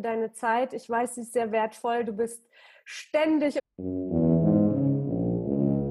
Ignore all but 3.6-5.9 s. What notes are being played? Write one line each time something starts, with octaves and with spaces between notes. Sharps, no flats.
F#2
E2
G#2
C#3
A#1
C#2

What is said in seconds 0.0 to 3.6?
deine Zeit. Ich weiß, sie ist sehr wertvoll. Du bist ständig